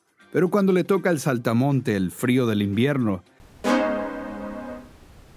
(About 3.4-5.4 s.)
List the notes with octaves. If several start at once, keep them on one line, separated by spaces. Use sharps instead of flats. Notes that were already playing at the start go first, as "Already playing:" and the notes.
G#3 B3 C#4 D#4 C5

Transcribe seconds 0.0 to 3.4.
Pero cuando le toca al saltamonte el frío del invierno,